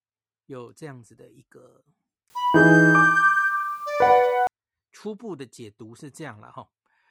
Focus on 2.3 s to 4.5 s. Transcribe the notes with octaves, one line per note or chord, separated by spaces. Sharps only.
B5
E3 D#4 G#4 G6
D6
D5
B4 F#5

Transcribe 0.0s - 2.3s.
有这样子的一个